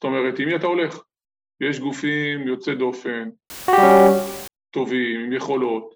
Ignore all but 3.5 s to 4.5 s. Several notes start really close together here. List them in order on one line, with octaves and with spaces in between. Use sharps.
F#4 G4 G3 C#4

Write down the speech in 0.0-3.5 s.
אומרת, עם מי אתה הולך? יש גופים יוצא דופן,